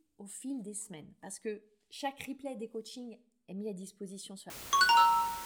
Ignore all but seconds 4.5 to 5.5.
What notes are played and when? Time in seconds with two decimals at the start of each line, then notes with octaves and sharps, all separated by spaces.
4.73 C#6
4.81 F#6
4.89 A#5
4.97 E6